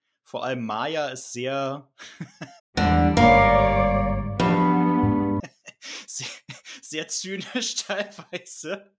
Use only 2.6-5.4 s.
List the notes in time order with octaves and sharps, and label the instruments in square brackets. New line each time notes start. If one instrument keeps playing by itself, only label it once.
[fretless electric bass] E2 [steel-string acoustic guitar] D3 [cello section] G3
[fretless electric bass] G1 G#2 [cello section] G3 C#5 D5 [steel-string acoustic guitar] A#3
[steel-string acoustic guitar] G2 [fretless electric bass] F3 F#3 A#3 [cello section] B3
[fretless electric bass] G#2 G#3